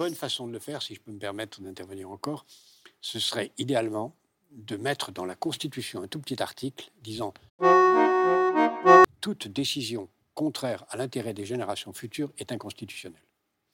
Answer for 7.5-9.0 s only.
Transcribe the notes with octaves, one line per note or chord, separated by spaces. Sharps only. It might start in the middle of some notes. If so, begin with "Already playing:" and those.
F3 F#4
A#3 D#4
F3
A#3 D#4
F3 F#4